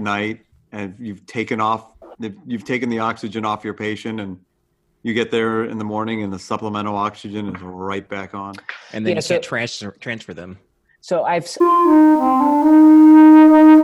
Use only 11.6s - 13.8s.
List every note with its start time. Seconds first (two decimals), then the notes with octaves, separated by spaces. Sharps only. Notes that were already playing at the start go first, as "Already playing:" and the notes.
Already playing: F4
11.85 D#4
12.18 C4
12.40 D4
12.62 D#4
13.50 D#4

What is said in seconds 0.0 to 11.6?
night and you've taken off you've taken the oxygen off your patient and you get there in the morning and the supplemental oxygen is right back on. and then Yeah, you so- can't transfer transfer them. So I've